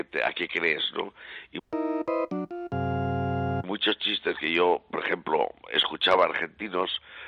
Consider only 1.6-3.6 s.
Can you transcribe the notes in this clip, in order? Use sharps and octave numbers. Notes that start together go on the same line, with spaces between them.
D#4 E4 A#4
E4 B4 C5 D#5
F#3 D4
F4
F#2 C3 G#4 F5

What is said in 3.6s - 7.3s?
muchos chistes que yo, por ejemplo, escuchaba argentinos